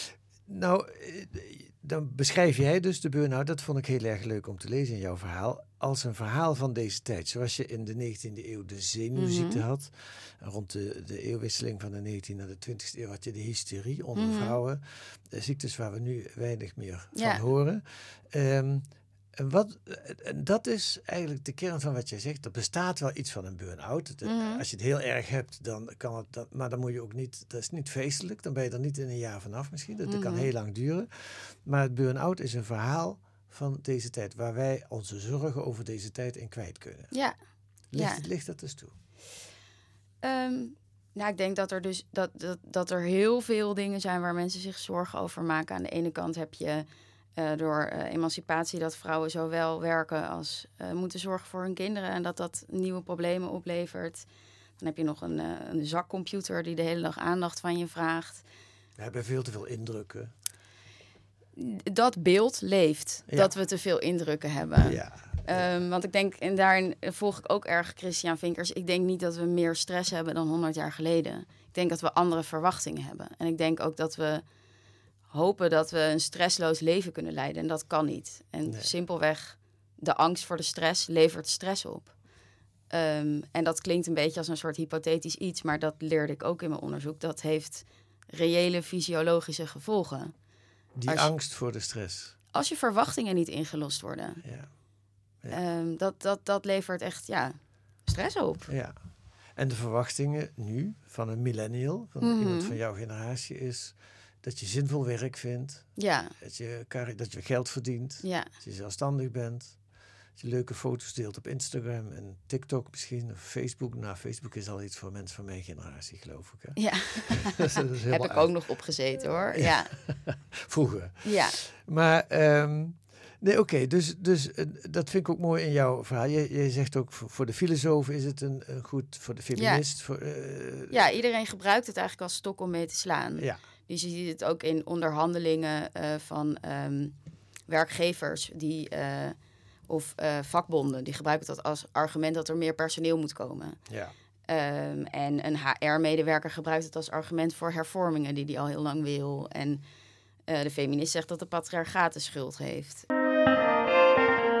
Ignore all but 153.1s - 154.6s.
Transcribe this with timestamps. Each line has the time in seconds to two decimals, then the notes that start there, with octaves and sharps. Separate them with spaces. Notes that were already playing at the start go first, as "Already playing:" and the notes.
Already playing: C4 D#4
153.27 D#5
153.47 C4
153.57 A#3 D4
153.87 D4 F4 C5
154.17 C4 A#4
154.28 C4
154.38 A#3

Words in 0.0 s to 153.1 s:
Nou, eh, dan beschrijf jij dus de burn-out, dat vond ik heel erg leuk om te lezen in jouw verhaal, als een verhaal van deze tijd. Zoals je in de 19e eeuw de zenuwziekte Mhm. had. Rond de, de eeuwwisseling van de 19e naar de 20e eeuw had je de hysterie onder Mhm. vrouwen. Eh, ziektes waar we nu weinig meer Ja. van horen. Ehm, en wat, en dat is eigenlijk de kern van wat jij zegt. Er bestaat wel iets van een burn-out. Mhm. Als je het heel erg hebt, dan kan het. Dat, maar dan moet je ook niet. Dat is niet feestelijk. Dan ben je er niet in een jaar vanaf misschien. Dat, dat kan Mhm. heel lang duren. Maar het burn-out is een verhaal van deze tijd. Waar wij onze zorgen over deze tijd in kwijt kunnen. Ja. Ligt, Ja. ligt dat dus toe? Ehm, nou, ik denk dat er dus dat, dat, dat er heel veel dingen zijn waar mensen zich zorgen over maken. Aan de ene kant heb je eh, door eh, emancipatie dat vrouwen zowel werken als eh, moeten zorgen voor hun kinderen en dat dat nieuwe problemen oplevert. Dan heb je nog een, een zakcomputer die de hele dag aandacht van je vraagt. We hebben veel te veel indrukken. Dat beeld leeft, Ja. dat we te veel indrukken hebben. Ja. Ehm, want ik denk, en daarin volg ik ook erg Christian Vinkers. Ik denk niet dat we meer stress hebben dan 100 jaar geleden. Ik denk dat we andere verwachtingen hebben. En ik denk ook dat we hopen dat we een stressloos leven kunnen leiden. En dat kan niet. En Nee. simpelweg de angst voor de stress levert stress op. Ehm, en dat klinkt een beetje als een soort hypothetisch iets, maar dat leerde ik ook in mijn onderzoek. Dat heeft reële fysiologische gevolgen. Die Als angst voor de stress. Als je verwachtingen niet ingelost worden, Ja. Ehm, dat, dat, dat levert echt ja, stress op. ja. En de verwachtingen nu van een millennial, van Mhm. iemand van jouw generatie, is dat je zinvol werk vindt. Ja, Dat je, dat je geld verdient. ja, Dat je zelfstandig bent. Je leuke foto's deelt op Instagram en TikTok misschien. Of Facebook. Nou, Facebook is al iets voor mensen van mijn generatie, geloof ik. Hè? ja. Dat is- dat is Heb ik uit. ook nog opgezeten hoor. Ja, Vroeger. ja. Maar, ehm, nee, oké, dus, dus eh, dat vind ik ook mooi in jouw verhaal. Je, je zegt ook, voor voor de filosoof is het een, een goed, voor de feminist. Voor, eh, ja, iedereen gebruikt het eigenlijk als stok om mee te slaan. ja, Dus je ziet het ook in onderhandelingen eh, van ehm, werkgevers die, of eh, vakbonden. Die gebruiken dat als argument dat er meer personeel moet komen. ja, Ehm, en een HR-medewerker gebruikt het als argument voor hervormingen die hij al heel lang wil. En eh, de feminist zegt dat de patriarchaat de schuld heeft.